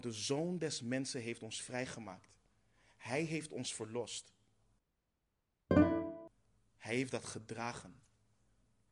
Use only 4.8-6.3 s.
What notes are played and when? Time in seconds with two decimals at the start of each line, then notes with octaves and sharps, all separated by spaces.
5.71 C5
5.76 D4
5.82 E4